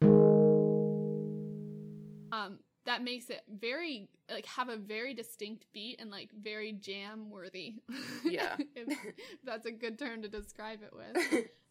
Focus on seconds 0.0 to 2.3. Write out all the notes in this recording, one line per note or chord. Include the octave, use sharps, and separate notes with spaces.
D#3 G#3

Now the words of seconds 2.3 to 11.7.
um that makes it very like have a very distinct beat and like very jam worthy Yeah. if that's a good term to describe it with